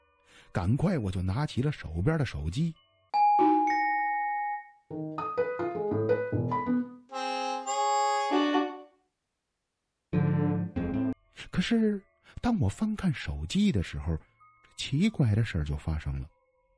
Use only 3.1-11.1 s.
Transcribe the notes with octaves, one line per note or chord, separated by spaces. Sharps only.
G#5
D#4 E4 F#4
A#6 C#7
D#3
D#6
B4
F4
G#3
A2
B4
E1
B5
B3
C4 G#4
G#4 C#5
D4 F#4
G#2 D3 F3
D#1 F2 G#3 C4
A2 C4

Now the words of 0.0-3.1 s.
赶快我就拿起了手边的手机，